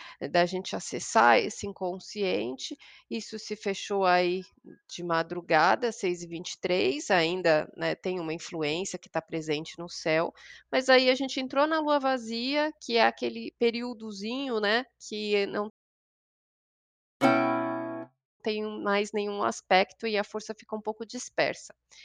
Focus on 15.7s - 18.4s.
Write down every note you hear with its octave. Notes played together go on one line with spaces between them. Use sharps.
B2 B3 C#4 E4 G5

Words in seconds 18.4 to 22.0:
tem mais nenhum aspecto e a força fica um pouco dispersa.